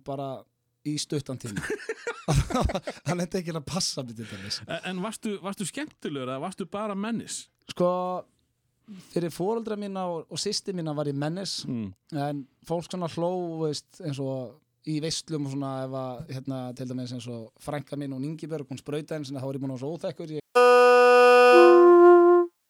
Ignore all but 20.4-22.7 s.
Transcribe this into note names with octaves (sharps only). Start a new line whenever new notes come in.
B3
F4